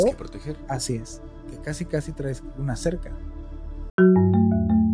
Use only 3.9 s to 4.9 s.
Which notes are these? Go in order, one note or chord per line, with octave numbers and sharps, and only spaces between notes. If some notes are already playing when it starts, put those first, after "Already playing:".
F#3 F#4
G2
A3
D#2
A3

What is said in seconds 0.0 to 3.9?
que proteger. Así es. Que casi casi traes una cerca.